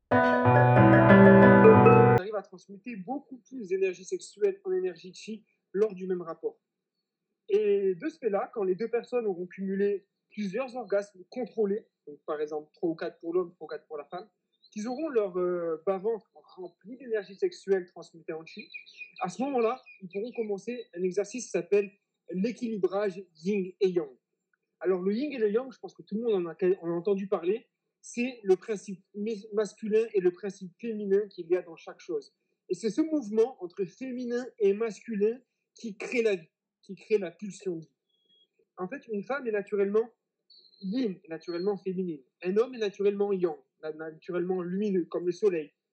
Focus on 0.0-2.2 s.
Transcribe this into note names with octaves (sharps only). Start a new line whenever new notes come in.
B3 D5 E5
C#5 D#5
B2
C5 D5
C2 C#5 D#5
D5 E5
G3 C#5 D#5
C#5 D#5
B3 C#5 D#5
A4
B2
A#4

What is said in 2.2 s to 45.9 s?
arrivent à transmuter beaucoup plus d'énergie sexuelle en énergie chi lors du même rapport. Et de ce fait-là, quand les deux personnes auront cumulé plusieurs orgasmes contrôlés, donc par exemple 3 ou 4 pour l'homme, 3 ou 4 pour la femme, qu'ils auront leur euh, bas-ventre rempli d'énergie sexuelle transmutée en chi, à ce moment-là, ils pourront commencer un exercice qui s'appelle l'équilibrage yin et yang. Alors le yin et le yang, je pense que tout le monde en a, en a entendu parler, c'est le principe masculin et le principe féminin qu'il y a dans chaque chose. Et c'est ce mouvement entre féminin et masculin qui crée la vie, qui crée la pulsion de vie. En fait, une femme est naturellement yin, naturellement féminine. Un homme est naturellement yang, naturellement lumineux, comme le soleil,